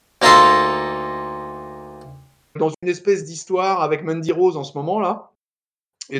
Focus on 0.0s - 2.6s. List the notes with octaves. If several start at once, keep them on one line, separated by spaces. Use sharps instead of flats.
D2 A#3 D#4 F4 A4 C6